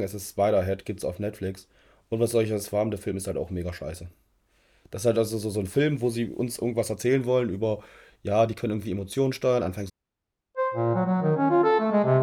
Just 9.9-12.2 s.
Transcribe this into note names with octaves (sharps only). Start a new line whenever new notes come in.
C5
A#2
F#3
F#3
D#3
C#4
F4
A4
A3
G#3
C3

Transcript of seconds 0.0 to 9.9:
es ist Spider-Head, gibt's auf Netflix. Und was soll ich das haben? Der Film ist halt auch mega scheiße. Das ist halt also so, so ein Film, wo sie uns irgendwas erzählen wollen über, ja, die können irgendwie Emotionen steuern. Anfangs